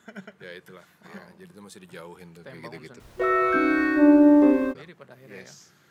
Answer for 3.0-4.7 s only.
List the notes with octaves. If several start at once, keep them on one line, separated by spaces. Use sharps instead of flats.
F#4 B4 E5 E6
C#4 D#4 G6
D4
C4 C#4 G4 C5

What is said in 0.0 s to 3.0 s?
Ya itulah. Ya, jadi itu mesti dijauhin tuh kayak gitu-gitu.